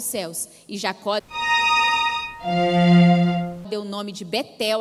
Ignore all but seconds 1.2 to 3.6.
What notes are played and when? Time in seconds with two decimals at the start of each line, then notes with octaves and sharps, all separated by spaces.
1.34 A#5 D#6
2.45 F3 F5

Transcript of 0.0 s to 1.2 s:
céus. E Jacó